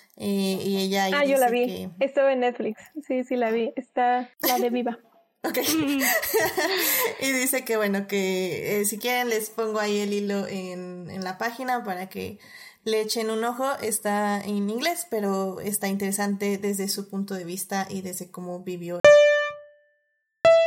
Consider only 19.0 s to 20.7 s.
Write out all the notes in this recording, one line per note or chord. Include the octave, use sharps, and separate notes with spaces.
D5
E5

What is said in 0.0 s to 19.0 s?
Eh, y ella ah, yo la vi. Estaba en Netflix. Sí, sí, la vi. Está la de Viva. Ok. y dice que bueno, que eh, si quieren les pongo ahí el hilo en, en la página para que le echen un ojo. Está en inglés, pero está interesante desde su punto de vista y desde cómo vivió